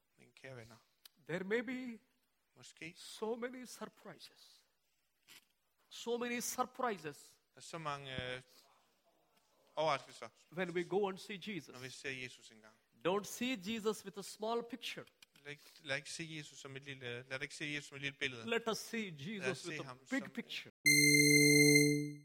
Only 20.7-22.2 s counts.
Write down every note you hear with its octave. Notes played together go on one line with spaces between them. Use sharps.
D3 C7